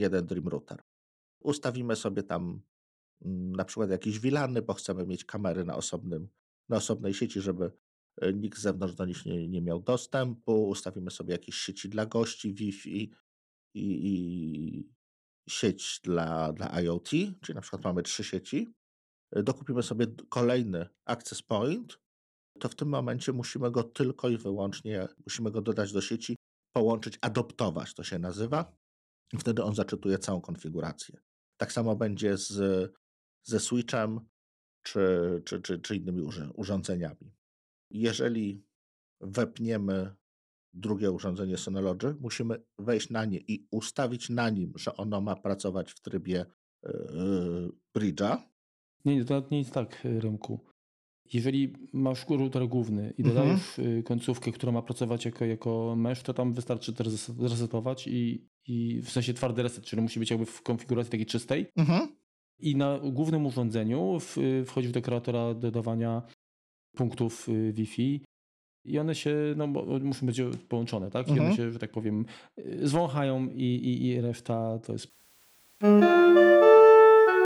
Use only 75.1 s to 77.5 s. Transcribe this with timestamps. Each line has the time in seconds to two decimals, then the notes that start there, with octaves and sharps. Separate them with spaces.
75.83 G#3
76.01 F4
76.36 D5
76.62 A4
77.27 F#4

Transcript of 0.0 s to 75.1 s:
jeden Dream Router. Ustawimy sobie tam mm, na przykład jakieś wilany, bo chcemy mieć kamery na, osobnym, na osobnej sieci, żeby e, nikt z zewnątrz do nich nie, nie miał dostępu. Ustawimy sobie jakieś sieci dla gości, Wi-Fi i, i sieć dla, dla IoT, czyli na przykład mamy trzy sieci. Dokupimy sobie kolejny access point, to w tym momencie musimy go tylko i wyłącznie, musimy go dodać do sieci, połączyć, adoptować to się nazywa. Wtedy on zaczytuje całą konfigurację. Tak samo będzie z, ze switchem czy, czy, czy, czy innymi urządzeniami. Jeżeli wepniemy drugie urządzenie Synology, musimy wejść na nie i ustawić na nim, że ono ma pracować w trybie yy, bridge'a. Nie, nie, to nie jest tak, Rymku. Jeżeli masz router główny i mhm. dodajesz mhm. końcówkę, która ma pracować jako, jako mesh, to tam wystarczy to resetować i, i w sensie twardy reset, czyli musi być jakby w konfiguracji takiej czystej. Mhm. I na głównym urządzeniu wchodzi w do kreatora dodawania punktów y, Wi-Fi i one się, no muszą być połączone, tak? I mhm. one się, że tak powiem, y, zwąchają i, i, i reszta to jest